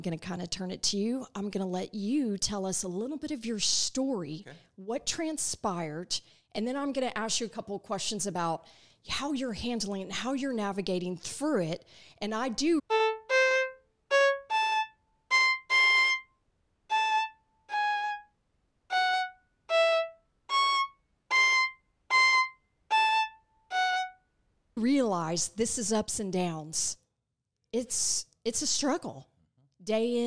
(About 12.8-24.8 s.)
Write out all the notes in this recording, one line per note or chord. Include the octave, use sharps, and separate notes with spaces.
A4
C5
C#5
A5
C6
C6
A5
G#5
F#5
E5
C#6
C6
C6
A5
F#5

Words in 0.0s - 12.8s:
going to kind of turn it to you. I'm going to let you tell us a little bit of your story, okay. what transpired, and then I'm going to ask you a couple of questions about how you're handling it, and how you're navigating through it. And I do